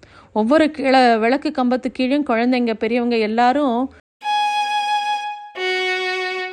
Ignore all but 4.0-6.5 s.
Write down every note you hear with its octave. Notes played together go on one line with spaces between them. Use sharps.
G#5
F#4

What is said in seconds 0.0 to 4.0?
ஒவ்வொரு கீழே விளக்கு கம்பத்து கீழும் குழந்தைங்க பெரியவங்க எல்லாரும்